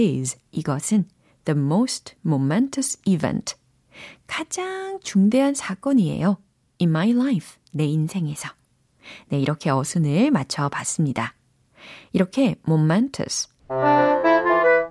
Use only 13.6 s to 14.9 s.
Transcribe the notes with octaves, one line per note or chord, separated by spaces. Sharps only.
C3
D4
F2
F2 E4
F4
E3
B4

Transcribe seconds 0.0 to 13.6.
is 이것은 the most momentous event. 가장 중대한 사건이에요. in my life. 내 인생에서. 네, 이렇게 어순을 맞춰 봤습니다. 이렇게 momentous,